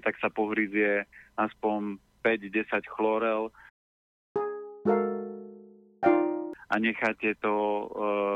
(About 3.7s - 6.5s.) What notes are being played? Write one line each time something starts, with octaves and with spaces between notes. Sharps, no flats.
G#4
G#3 F#4 A4 A#4 F5
D#4 F4 D5 F5 G5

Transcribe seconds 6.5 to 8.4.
a necháte to, e,